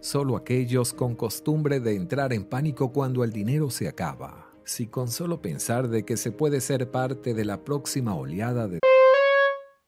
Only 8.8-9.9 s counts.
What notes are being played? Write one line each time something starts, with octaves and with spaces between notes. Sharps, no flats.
C5
C#5